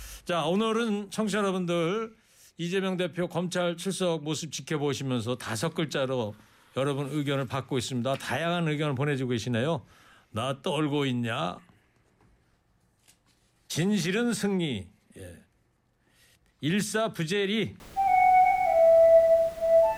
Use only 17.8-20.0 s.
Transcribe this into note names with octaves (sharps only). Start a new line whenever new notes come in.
G5
F#5
G5
F#5
E5
E5
A5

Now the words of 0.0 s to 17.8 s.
자 오늘은 청취자 여러분들 이재명 대표 검찰 출석 모습 지켜보시면서 다섯 글자로 여러분 의견을 받고 있습니다. 다양한 의견을 보내주고 계시네요. 나 떨고 있냐? 진실은 승리. 예. 일사부재리.